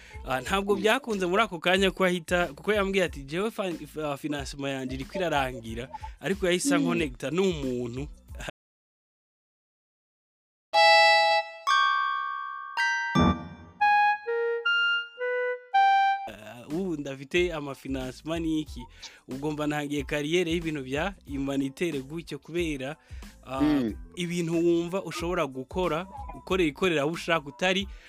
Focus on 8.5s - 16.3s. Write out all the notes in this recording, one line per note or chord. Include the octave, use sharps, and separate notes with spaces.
E5 G#5
C#6 D6 G6
A#5 G6 B6
F#1 E2 D6
G#5
A#4
F6
B4
G5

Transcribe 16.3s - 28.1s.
Ubu ndafite amafinansima n'iki ubwo mba ntangiye kariyeri y'ibintu bya imanitere gutyo kubera ah, Mm. ibintu wumva ushobora gukora ukorera ikorera aho ushaka utari